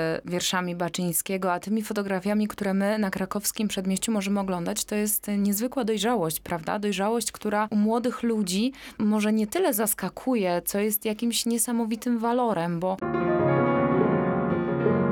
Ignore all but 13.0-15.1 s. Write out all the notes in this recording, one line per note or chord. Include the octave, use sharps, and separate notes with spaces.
D#2 F4
F4
F3
D#4
C#3 D#4
C#4
C#3 B3
C#4
D#2 B3
F3 F#3
G#3
F3
D#2
F3
C#3
A#3
F#2 G#3